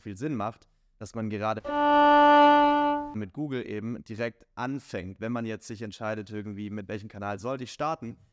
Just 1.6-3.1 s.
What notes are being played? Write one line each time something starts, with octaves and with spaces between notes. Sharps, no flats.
D4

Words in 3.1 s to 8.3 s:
mit Google eben direkt anfängt. Wenn man jetzt sich entscheidet, irgendwie mit welchem Kanal sollte ich starten,